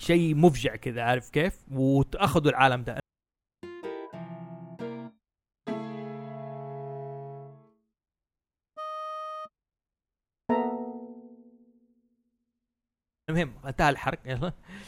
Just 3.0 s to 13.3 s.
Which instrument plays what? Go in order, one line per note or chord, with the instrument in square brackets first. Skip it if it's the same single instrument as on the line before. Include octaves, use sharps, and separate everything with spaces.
[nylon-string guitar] F4
E4 F4 G4 A4 A#4 D#5
C3 E3 F3
C3 A#3 E4 A#4 D5
[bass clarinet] C#3 [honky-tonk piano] A3 E4 G#4
[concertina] D#5
[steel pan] A#3 B3 A4 E5 A#5